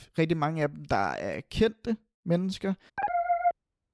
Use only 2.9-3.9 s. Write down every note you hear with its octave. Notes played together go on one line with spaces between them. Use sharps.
G5
G#5
F5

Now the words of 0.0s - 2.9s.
rigtig mange af dem, der er kendte mennesker.